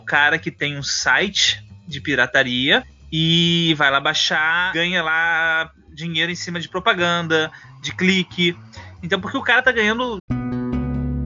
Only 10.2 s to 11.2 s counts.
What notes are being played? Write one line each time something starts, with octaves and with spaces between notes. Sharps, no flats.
B2 B3
B2
C#2 B3
C#2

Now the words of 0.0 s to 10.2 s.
cara que tem um site de pirataria e vai lá baixar, ganha lá dinheiro em cima de propaganda, de clique. Então, porque o cara tá ganhando